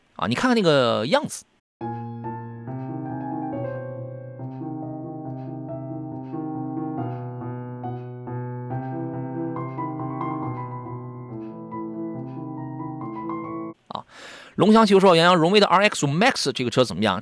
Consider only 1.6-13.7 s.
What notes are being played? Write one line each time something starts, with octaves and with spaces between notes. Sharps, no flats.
A#2 G#5
A#2 A5
C3
D#3
G5
C3 G#5
G#5
D#3 G#5
G5
B2 C#5
C5
C#5
B2
C3
D#3
C3 D#5
D#3
C3
D#3
C3 E5
D#3
C3
D#3
C3
D#3
B2 F5
B2
B2 F#5
B2
C3 G5
E3
C3
E3
C3 C6
D#3 B5
C3 C6
C#6
D#3 C6
C6
B2 C6
B5
B5
B2 B5
A2
E3
A2 B5
E3
C3
D#3
C3 A#5
D#3 B5
A2 C6
B5
E3
C6
A2 C#6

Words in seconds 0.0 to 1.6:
啊，你看看那个样子